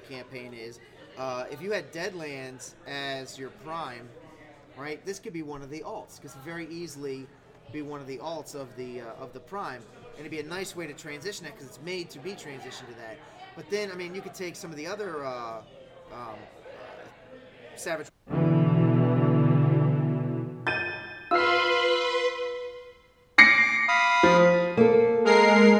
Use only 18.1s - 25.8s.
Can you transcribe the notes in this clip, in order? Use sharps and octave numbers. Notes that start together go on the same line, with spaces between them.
B2 D3 E3
G6 A6 D#7
F4 B4 B5 C6 E6 F6 C7
D6 A#6 C7 C#7
F5 B5 D#6
F3
A#3 A4
G#3 A#4 C7